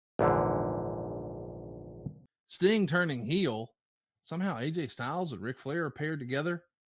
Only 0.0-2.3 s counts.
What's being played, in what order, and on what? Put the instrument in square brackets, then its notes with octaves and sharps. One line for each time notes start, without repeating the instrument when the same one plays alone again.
[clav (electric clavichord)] A#1 E2 G#2 D3